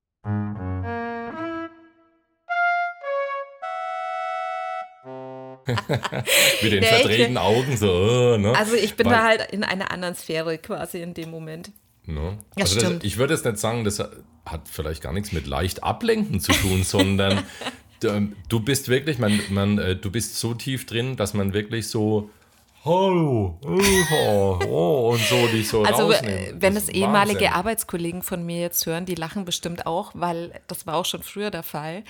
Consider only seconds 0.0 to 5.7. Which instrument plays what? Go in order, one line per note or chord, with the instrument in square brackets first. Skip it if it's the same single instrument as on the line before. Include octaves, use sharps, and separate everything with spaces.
[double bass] G#2
F#2
A#3
E4
[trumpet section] F5
C#5
[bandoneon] E5 F#5
C3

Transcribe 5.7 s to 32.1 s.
Mit den Der verdrehten Augen so. äh, Ne? Also ich bin Weil- da halt in einer anderen Sphäre quasi in dem Moment. Ne? Ja, also das, ich würde jetzt nicht sagen, das hat vielleicht gar nichts mit leicht ablenken zu tun, sondern du, bist wirklich, man, man, äh, du bist so tief drin, dass man wirklich so Hallo, oh, oh, und so dich so Also rausnimmt. äh, wenn Das ist ehemalige Wahnsinn. Arbeitskollegen von mir jetzt hören, die lachen bestimmt auch, weil das war auch schon früher der Fall.